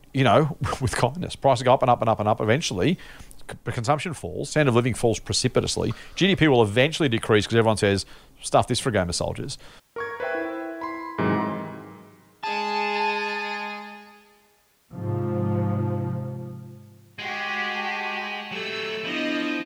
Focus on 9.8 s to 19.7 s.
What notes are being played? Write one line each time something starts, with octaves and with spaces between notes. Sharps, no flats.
A#4 C#6 G#6
B4 C5 E5 G5
E4
B5 C6
G#2 C3 D#3 E3 F#3 G#3
G#3 G#4 A5
G#2 C3 F3
G#3 F#4 G4
A5
F#3 A3 G4 A4 E6
F3 B3 D4 E4 D#5